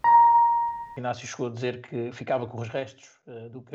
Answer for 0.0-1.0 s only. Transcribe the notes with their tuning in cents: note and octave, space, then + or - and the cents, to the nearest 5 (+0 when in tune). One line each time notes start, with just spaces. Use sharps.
A#5 +10